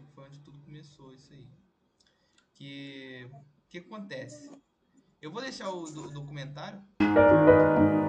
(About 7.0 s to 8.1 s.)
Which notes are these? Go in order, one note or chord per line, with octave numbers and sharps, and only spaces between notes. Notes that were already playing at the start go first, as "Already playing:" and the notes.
Already playing: G#2
A#4 D5
D#3
B4 D#5
G#2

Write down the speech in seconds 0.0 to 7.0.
Que foi onde tudo começou, isso aí. Que o que acontece? Eu vou deixar o do- documentário